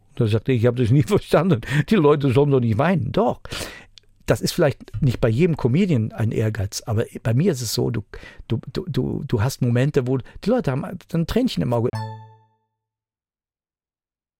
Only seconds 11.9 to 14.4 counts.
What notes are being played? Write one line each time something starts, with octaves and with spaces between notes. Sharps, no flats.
A2 A5